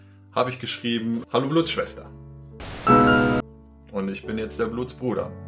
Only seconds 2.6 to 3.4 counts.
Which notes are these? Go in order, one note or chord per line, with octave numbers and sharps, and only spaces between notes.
C#2 B2 G#3 B3 D#4 E6
F6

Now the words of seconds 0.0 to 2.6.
habe ich geschrieben, Hallo Blutsschwester.